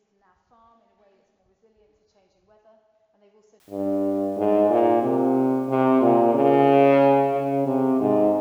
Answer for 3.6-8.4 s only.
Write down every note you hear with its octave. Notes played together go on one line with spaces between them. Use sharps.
G2
G#2
A#2
C3
C3
A#2
C#3
C#3
C3
G#2